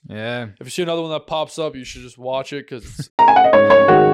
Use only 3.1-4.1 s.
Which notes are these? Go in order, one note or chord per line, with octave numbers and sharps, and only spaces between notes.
A#5
G#5
F#5
D#5
G#2 C#5
C#5
D#3 G#3 F#4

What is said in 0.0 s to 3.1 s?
yeah. If you see another one that pops up, you should just watch it because it's,